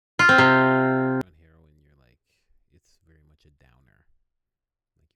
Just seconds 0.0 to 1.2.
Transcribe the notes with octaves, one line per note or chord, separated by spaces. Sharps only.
F4
C4
C3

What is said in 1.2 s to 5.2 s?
on heroin, you're like, it's very much a downer. Like